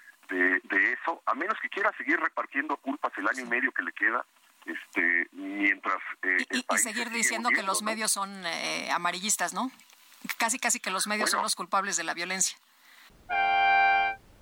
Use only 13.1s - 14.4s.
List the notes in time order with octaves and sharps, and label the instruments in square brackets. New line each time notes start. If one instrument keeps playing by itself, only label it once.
[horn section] A2 F5 G5